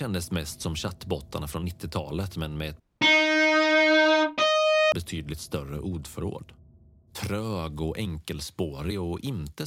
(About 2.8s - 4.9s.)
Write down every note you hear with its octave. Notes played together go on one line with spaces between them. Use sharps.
D#4
D#5